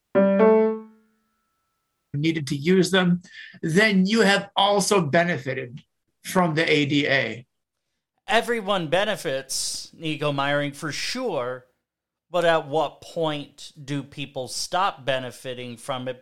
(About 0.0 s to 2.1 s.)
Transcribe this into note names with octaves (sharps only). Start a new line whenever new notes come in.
G3
A3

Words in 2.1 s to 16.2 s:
needed to use them, then you have also benefited from the ADA everyone benefits Nico Meyering for sure, but at what point do people stop benefiting from it?